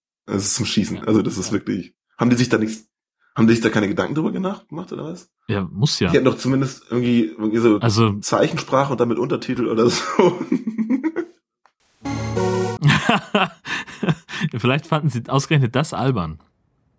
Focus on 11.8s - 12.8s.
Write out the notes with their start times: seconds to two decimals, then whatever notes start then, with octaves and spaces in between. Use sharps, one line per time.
12.05 D#2 A2 C#4 C7
12.36 F#3 F#4 A#4 B4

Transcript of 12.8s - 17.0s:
vielleicht fanden sie ausgerechnet das albern.